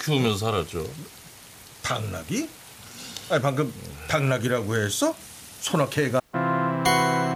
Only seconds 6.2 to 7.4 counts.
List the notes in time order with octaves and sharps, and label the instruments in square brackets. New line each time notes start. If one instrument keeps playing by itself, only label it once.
[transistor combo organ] C3 E3 [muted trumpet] F4
[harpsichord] F#4 C6 C#6 [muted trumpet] B4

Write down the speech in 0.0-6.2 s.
키우면서 살았죠. 당나귀? 아니 방금 당나귀라고 했어? 소나개가